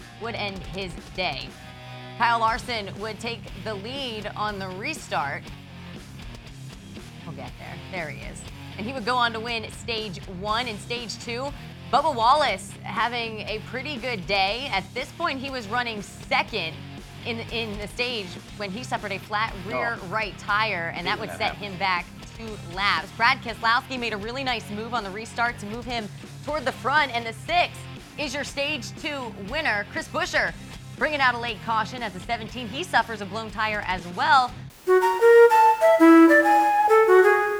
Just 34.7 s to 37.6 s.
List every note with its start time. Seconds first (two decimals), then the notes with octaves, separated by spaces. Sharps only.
34.87 F#4
35.02 A#5
35.21 A#4
35.50 A5
35.81 E5
36.00 E4
36.29 D5
36.44 G#5
36.89 A4
37.07 F#4
37.24 G#4